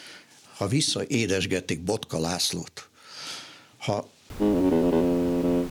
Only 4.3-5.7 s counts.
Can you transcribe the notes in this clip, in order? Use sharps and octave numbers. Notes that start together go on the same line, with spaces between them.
G#2
F2
F#2
E2
F2
E2
F2
F2